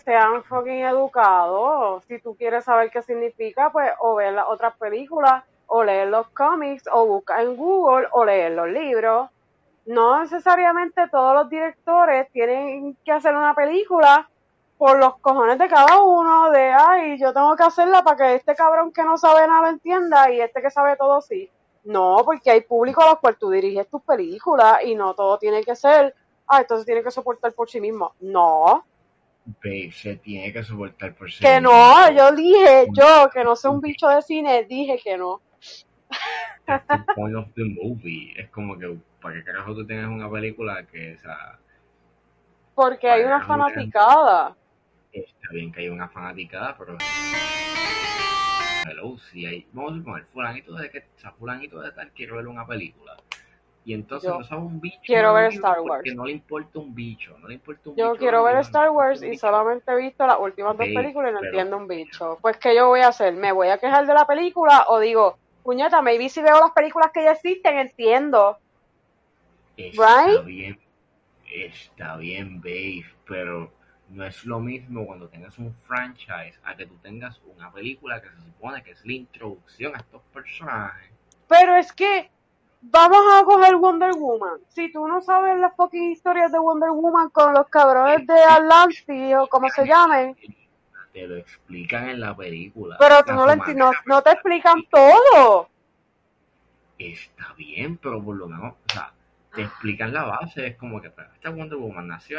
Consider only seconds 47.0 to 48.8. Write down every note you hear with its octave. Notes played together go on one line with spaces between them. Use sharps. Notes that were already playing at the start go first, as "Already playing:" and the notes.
Already playing: D4
D#4
E4
G#4
A4
G#4
G4
F4